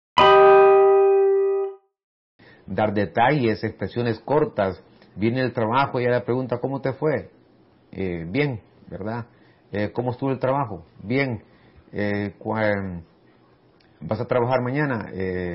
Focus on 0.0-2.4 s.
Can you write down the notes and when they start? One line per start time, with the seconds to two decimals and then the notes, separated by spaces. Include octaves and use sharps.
0.18 G4 D#5 B5